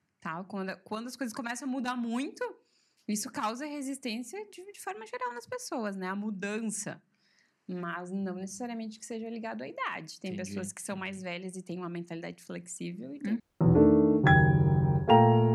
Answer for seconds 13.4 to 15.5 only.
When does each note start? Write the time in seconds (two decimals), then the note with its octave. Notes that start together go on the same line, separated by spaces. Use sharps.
13.61 B1 E2
13.74 D#3 A3 D4
14.23 F#1 D#2 G5 G#6
15.07 A#2 A3 F5 G5 A#5 F7